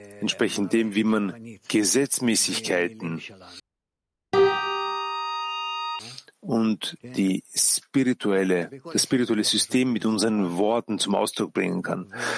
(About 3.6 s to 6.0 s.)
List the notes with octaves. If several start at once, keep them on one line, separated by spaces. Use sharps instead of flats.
G4 A#5 D#6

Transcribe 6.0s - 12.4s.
und die spirituelle, das spirituelle System mit unseren Worten zum Ausdruck bringen kann.